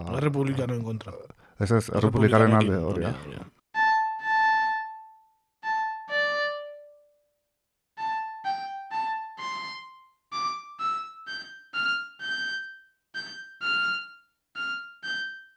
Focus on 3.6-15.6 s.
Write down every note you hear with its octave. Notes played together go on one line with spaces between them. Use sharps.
A5
A5
A5
D5
A5
G5
A5
C6
D6
E6
G6
F6
G6
G6
F6
F6
G6